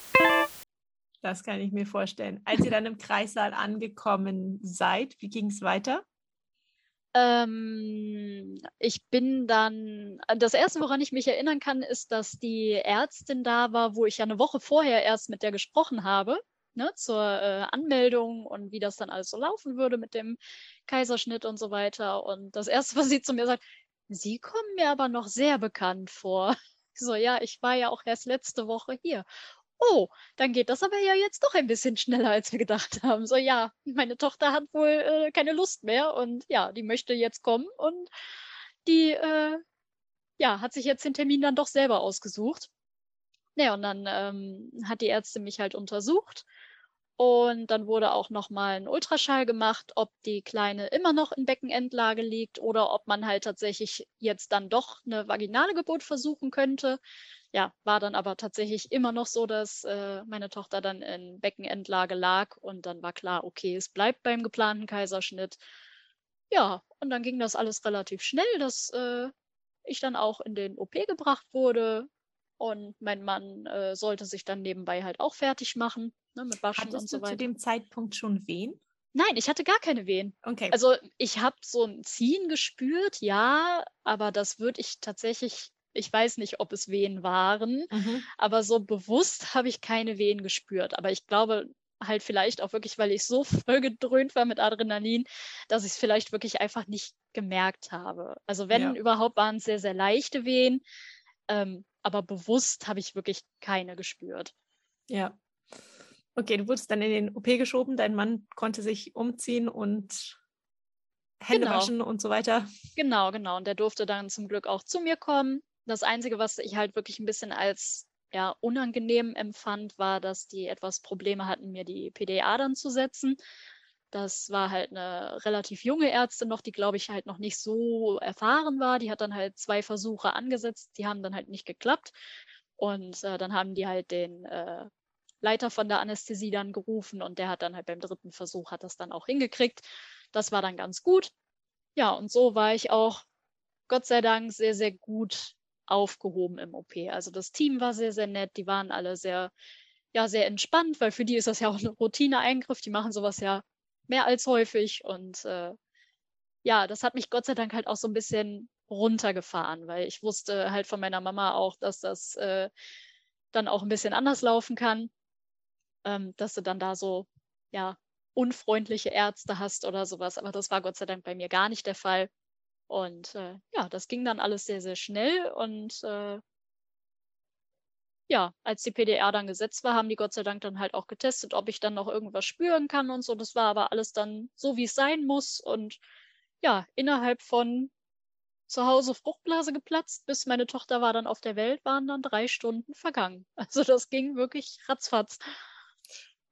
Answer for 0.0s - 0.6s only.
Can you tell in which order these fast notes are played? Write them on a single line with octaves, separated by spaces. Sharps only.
C5 E4 A5 D5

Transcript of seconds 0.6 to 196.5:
Das kann ich mir vorstellen. Als ihr dann im Kreissaal angekommen seid, wie ging es weiter? Ähm, ich bin dann, das erste, woran ich mich erinnern kann, ist, dass die Ärztin da war, wo ich ja eine Woche vorher erst mit der gesprochen habe ne, zur äh, Anmeldung und wie das dann alles so laufen würde mit dem Kaiserschnitt und so weiter. Und das erste, was sie zu mir sagt, Sie kommen mir aber noch sehr bekannt vor. So, ja, ich war ja auch erst letzte Woche hier. Oh, dann geht das aber ja jetzt doch ein bisschen schneller, als wir gedacht haben. So, ja, meine Tochter hat wohl äh, keine Lust mehr und ja, die möchte jetzt kommen und die, äh, ja, hat sich jetzt den Termin dann doch selber ausgesucht. Naja, und dann ähm, hat die Ärztin mich halt untersucht und dann wurde auch nochmal ein Ultraschall gemacht, ob die Kleine immer noch in Beckenendlage liegt oder ob man halt tatsächlich jetzt dann doch eine vaginale Geburt versuchen könnte. Ja, war dann aber tatsächlich immer noch so, dass äh, meine Tochter dann in Beckenendlage lag und dann war klar, okay, es bleibt beim geplanten Kaiserschnitt. Ja, und dann ging das alles relativ schnell, dass äh, ich dann auch in den OP gebracht wurde und mein Mann äh, sollte sich dann nebenbei halt auch fertig machen ne, mit Waschen Hattest und so du weiter. zu dem Zeitpunkt schon Wehen? Nein, ich hatte gar keine Wehen. Okay. Also ich habe so ein Ziehen gespürt, ja, aber das würde ich tatsächlich, ich weiß nicht, ob es Wehen waren, mhm. aber so bewusst habe ich keine Wehen gespürt. Aber ich glaube halt vielleicht auch wirklich, weil ich so voll gedröhnt war mit Adrenalin, dass ich es vielleicht wirklich einfach nicht gemerkt habe. Also wenn Ja. überhaupt, waren es sehr, sehr leichte Wehen. Ähm, aber bewusst habe ich wirklich keine gespürt. Ja. Okay, du wurdest dann in den OP geschoben, dein Mann konnte sich umziehen und Hände Genau. waschen und so weiter. Genau, genau. Und der durfte dann zum Glück auch zu mir kommen. Das Einzige, was ich halt wirklich ein bisschen als ja, unangenehm empfand, war, dass die etwas Probleme hatten, mir die PDA dann zu setzen. Das war halt eine relativ junge Ärztin noch, die, glaube ich, halt noch nicht so erfahren war. Die hat dann halt zwei Versuche angesetzt, die haben dann halt nicht geklappt. Und äh, dann haben die halt den äh, Leiter von der Anästhesie dann gerufen und der hat dann halt beim dritten Versuch hat das dann auch hingekriegt. Das war dann ganz gut. Ja, und so war ich auch Gott sei Dank sehr, sehr gut aufgehoben im OP. Also das Team war sehr, sehr nett. Die waren alle sehr, ja, sehr entspannt, weil für die ist das ja auch ein Routineeingriff. Die machen sowas ja mehr als häufig. Und äh, ja, das hat mich Gott sei Dank halt auch so ein bisschen runtergefahren, weil ich wusste halt von meiner Mama auch, dass das äh, dann auch ein bisschen anders laufen kann. Ähm, dass du dann da so, ja, unfreundliche Ärzte hast oder sowas. Aber das war Gott sei Dank bei mir gar nicht der Fall. Und äh, ja, das ging dann alles sehr, sehr schnell. Und äh, ja, als die PDR dann gesetzt war, haben die Gott sei Dank dann halt auch getestet, ob ich dann noch irgendwas spüren kann und so. Das war aber alles dann so, wie es sein muss. Und ja, innerhalb von zu Hause Fruchtblase geplatzt, bis meine Tochter war dann auf der Welt, waren dann drei Stunden vergangen. Also das ging wirklich ratzfatz.